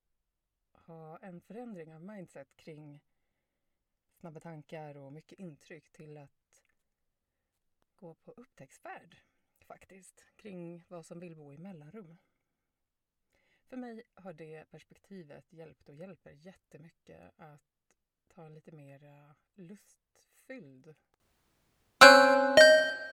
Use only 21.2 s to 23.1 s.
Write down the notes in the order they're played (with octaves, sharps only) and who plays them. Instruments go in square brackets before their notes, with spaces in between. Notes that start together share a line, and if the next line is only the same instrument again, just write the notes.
[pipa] C4 C#4 [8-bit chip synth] E6 F#6 G6
[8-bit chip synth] D#5 G6